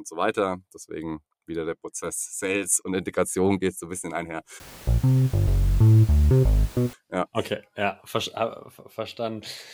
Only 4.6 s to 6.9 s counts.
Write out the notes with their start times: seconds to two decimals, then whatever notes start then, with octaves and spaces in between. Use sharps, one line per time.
4.87 A#1
5.03 C3
5.33 G1
5.47 F#1
5.80 A2
6.09 D2
6.31 C3
6.45 G#1
6.77 B2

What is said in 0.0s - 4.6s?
und so weiter. Deswegen wieder der Prozess Sales und Integration geht so ein bisschen einher.